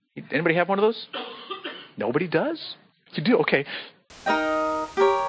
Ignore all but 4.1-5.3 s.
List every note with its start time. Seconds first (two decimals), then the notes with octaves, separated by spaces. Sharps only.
4.26 D#4 A#4 D#5 G5
4.97 G4 A#4 C#5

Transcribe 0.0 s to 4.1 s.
Anybody have one of those? Nobody does. You do okay.